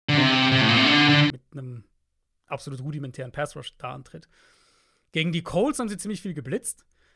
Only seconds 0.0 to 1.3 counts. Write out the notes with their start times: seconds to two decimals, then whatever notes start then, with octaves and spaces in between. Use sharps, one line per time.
0.09 D3
0.17 C3
0.52 C3
0.61 A2
0.69 A#2
0.77 C3
0.85 D3
1.09 D3